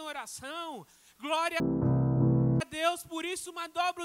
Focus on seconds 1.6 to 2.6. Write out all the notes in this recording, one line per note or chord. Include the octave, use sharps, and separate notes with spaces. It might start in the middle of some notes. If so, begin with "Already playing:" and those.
Already playing: C2 C3 E3 A3
C2
C3 E3 A3